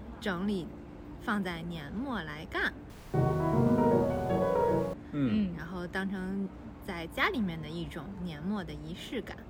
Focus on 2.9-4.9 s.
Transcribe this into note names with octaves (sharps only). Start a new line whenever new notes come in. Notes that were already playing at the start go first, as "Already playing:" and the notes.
E2 D#3 F#3 F#4
F#4
E4
G#2 D#3 F#3 A#3
B3
A#4
E2 B2 F#3 C#5
F#5
F#2 E3 C#5
B4
A#4
F#2 E3 C#5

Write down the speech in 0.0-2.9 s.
整理放在年末来干，